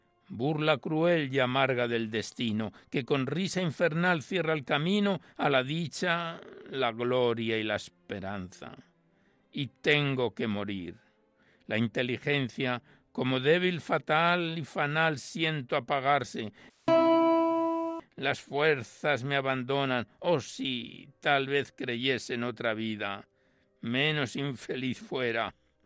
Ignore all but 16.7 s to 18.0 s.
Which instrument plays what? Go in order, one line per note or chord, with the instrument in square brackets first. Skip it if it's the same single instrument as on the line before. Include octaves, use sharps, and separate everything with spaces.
[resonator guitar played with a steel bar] E4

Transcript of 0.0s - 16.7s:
burla cruel y amarga del destino, que con risa infernal cierra el camino a la dicha, la gloria y la esperanza. Y tengo que morir. La inteligencia, como débil, fatal y fanal, siento apagarse,